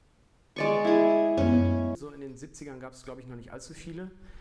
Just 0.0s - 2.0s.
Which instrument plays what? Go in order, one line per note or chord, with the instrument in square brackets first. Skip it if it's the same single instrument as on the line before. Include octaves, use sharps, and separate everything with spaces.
[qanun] G#3 D5 C#6
E4 G#4
[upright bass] F#2 B3 [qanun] C#4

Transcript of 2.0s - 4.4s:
So in den 70ern gab es, glaube ich, noch nicht allzu viele.